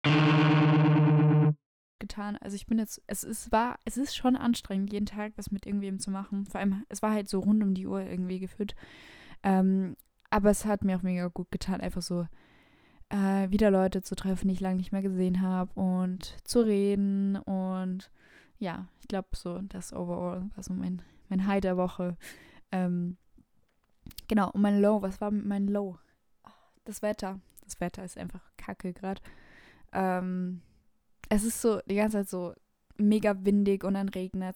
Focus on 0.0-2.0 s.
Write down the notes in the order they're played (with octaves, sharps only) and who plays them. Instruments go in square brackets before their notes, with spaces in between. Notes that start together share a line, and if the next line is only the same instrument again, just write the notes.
[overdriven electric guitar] D3 D#3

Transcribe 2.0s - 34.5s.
getan. Also ich bin jetzt, es ist, war, es ist schon anstrengend, jeden Tag was mit irgendwem zu machen. Vor allem, es war halt so rund um die Uhr irgendwie geführt. Ähm, aber es hat mir auch mega gut getan, einfach so äh, wieder Leute zu treffen, die ich lange nicht mehr gesehen habe und zu reden. Und ja, ich glaube so, das overall war so mein, mein High der Woche. Ähm, genau, und mein Low, was war mein Low? das Wetter. Das Wetter ist einfach kacke gerade. Ähm, es ist so die ganze Zeit so mega windig und dann regnet